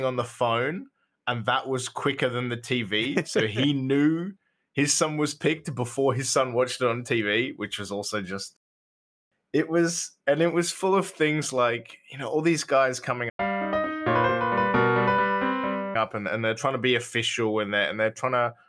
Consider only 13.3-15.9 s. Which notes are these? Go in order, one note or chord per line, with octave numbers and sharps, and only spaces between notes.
G3 F5
D#4
D#5
D#4
A#2 C#5
B4
A#2 C5
B4
G3
B4
B2 A#4
G3
B4
G3
C4
G3